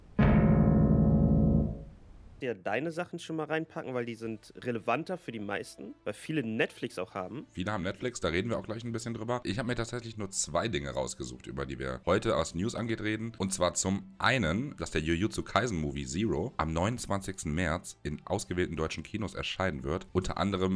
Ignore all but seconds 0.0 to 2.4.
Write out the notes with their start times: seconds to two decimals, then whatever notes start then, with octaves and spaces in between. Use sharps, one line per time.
0.19 D#1 A1 C#3 G#3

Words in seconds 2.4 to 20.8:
du ja deine Sachen schon mal reinpacken, weil die sind relevanter für die meisten, weil viele Netflix auch haben. Viele haben Netflix, da reden wir auch gleich ein bisschen drüber. Ich habe mir tatsächlich nur zwei Dinge rausgesucht, über die wir heute aus News angeht reden. Und zwar zum einen, dass der Jujutsu Kaisen Movie Zero am 29. März in ausgewählten deutschen Kinos erscheinen wird. Unter anderem